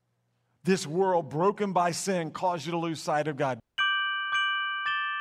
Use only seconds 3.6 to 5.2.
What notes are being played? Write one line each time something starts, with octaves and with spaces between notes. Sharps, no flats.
D6 G6 D7 F#7
D6 G6 D7 F#7
D6 A6 E7 G7